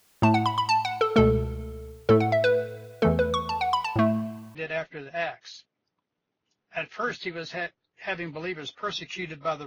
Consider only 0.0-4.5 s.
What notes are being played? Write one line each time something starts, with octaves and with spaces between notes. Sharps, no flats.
A2 A3 A5
F#5
B5
B5
A5
F#5
A4
C#2 B2 A3 A4
A2 A3 A4
F#5
E5
B4
E2 E3 A3 A4
B4
C#6
A5
F#5
B5
A5
A2 A3